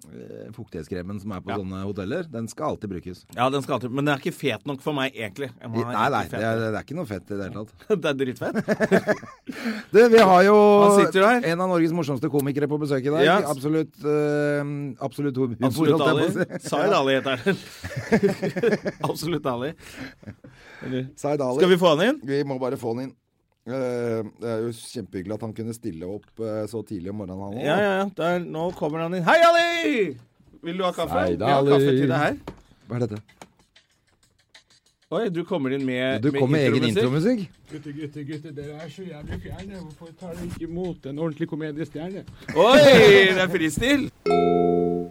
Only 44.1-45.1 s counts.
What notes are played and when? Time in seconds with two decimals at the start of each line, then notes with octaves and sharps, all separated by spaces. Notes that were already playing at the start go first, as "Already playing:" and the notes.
44.26 F2 G#4 F5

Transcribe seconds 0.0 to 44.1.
fuktighetskremen som er på Ja. sånne hoteller, den skal alltid brukes. Ja, den skal alltid Men den er ikke fet nok for meg, egentlig. Nei, nei, det er, det er ikke noe fett i det hele tatt. det er dritfett. Du, vi har jo en av Norges morsomste komikere på besøk i dag. Yes. Absolutt uh, Absolutt humor, Absolutt Ali. Zaid Ali heter den. Absolutt Ali. Eller- Ali. Skal vi få han inn? Vi må bare få han inn. Eh, det er jo kjempehyggelig at han kunne stille opp eh, så tidlig om morgenen. Han, også. Ja, ja, ja. Der, nå kommer han inn. Hei, Ali! Vil du ha kaffe? Zaid Vi har kaffe til deg her. Hva er dette? Oi, du kommer inn med Du kom med egen intromusikk. Gutter, gutter, gutter, dere er så jævlig fjerne. Hvorfor tar dere ikke imot en ordentlig komediestjerne? Oi, det er fristil!